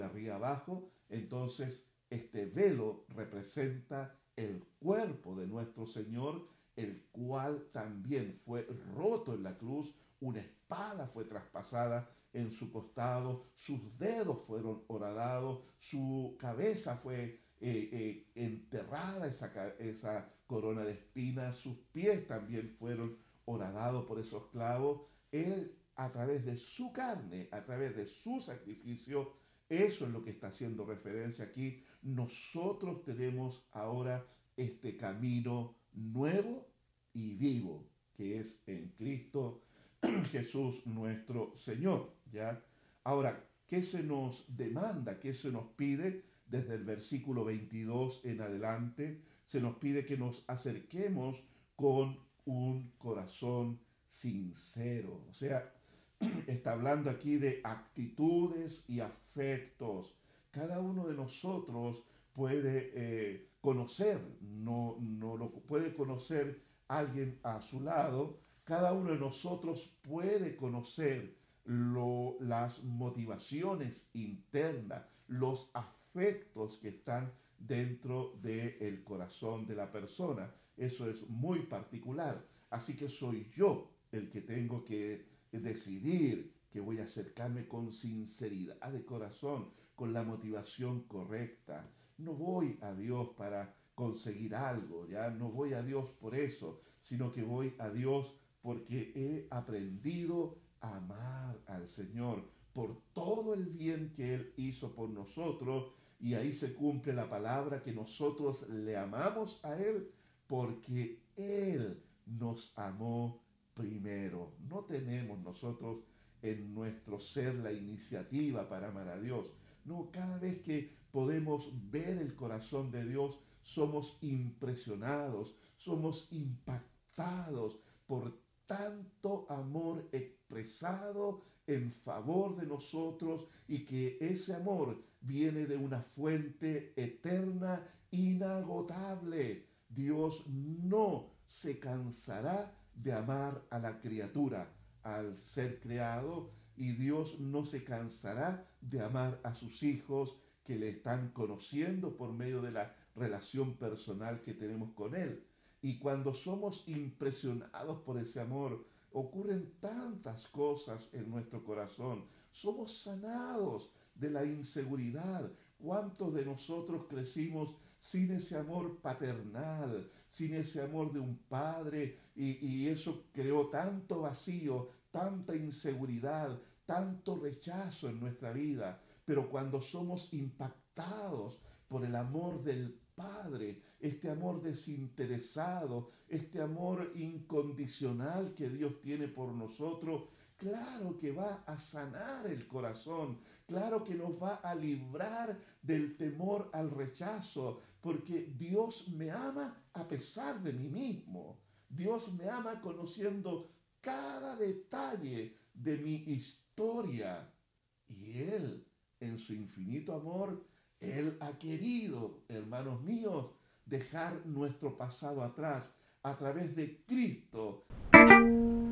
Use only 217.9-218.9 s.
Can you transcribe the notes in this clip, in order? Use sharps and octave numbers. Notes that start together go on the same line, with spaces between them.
A#3 D4 E4
G4